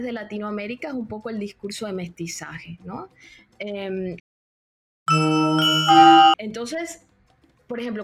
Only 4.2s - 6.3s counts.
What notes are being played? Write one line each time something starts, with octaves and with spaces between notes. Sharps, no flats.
D#3 E6 E7
F6 F#7
E4 G5 D#6